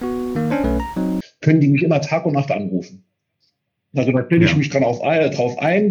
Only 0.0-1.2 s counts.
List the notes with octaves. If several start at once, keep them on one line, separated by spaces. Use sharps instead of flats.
B3 F#4
D#3 A#3
C#4 D4 C5
B1 A3 C#4 B4
A#5
F#3 C4 D#4